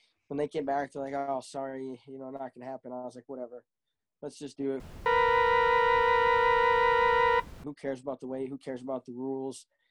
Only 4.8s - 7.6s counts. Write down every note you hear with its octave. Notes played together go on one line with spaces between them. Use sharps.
A#4 B4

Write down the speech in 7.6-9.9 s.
Who cares about the weight? Who cares about the rules?